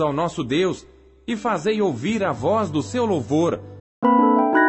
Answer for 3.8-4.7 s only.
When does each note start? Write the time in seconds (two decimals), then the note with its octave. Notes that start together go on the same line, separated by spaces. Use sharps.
4.03 A#3 C4 B4 B5
4.19 D4 A4
4.36 E5 G5
4.53 D#4 F#4 B5 F#6 G#6 A#6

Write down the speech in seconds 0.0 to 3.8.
ao nosso Deus e fazei ouvir a voz do seu louvor